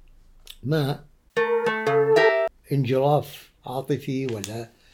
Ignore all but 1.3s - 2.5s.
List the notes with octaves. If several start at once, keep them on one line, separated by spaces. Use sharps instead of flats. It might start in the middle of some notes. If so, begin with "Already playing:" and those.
A3 A#4
A3
C#3 A4
G4 A#4 E5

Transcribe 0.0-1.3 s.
ما